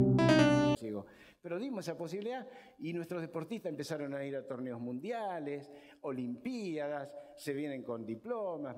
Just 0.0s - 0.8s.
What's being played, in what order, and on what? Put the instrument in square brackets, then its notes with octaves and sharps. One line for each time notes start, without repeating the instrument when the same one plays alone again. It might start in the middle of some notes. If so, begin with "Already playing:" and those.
Already playing: [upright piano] C2 B2 G3
[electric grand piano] E4
D#4
D4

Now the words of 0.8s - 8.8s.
ciegos, pero dimos esa posibilidad y nuestros deportistas empezaron a ir a torneos mundiales, olimpiadas, se vienen con diplomas,